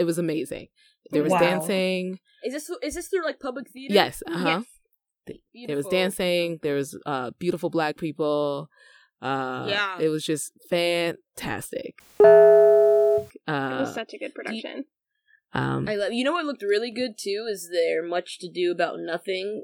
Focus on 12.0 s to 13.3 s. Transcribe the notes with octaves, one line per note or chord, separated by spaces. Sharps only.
G#4 E5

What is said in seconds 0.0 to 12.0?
was amazing. There was Wow. dancing. Is this is this through like public theater? Yes, uh huh. Yes. There was dancing. There was uh beautiful black people. Uh, Yeah. It was just fantastic.